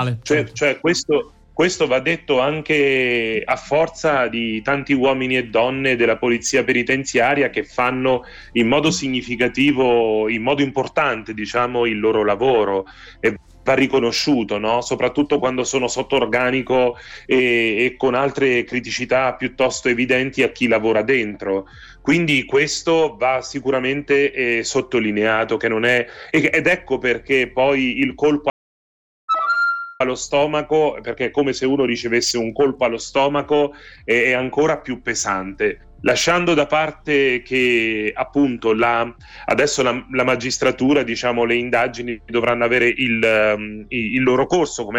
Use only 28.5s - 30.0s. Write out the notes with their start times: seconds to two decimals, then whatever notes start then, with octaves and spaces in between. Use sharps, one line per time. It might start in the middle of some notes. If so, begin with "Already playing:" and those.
29.29 E6
29.35 E5
29.41 D6
29.47 F6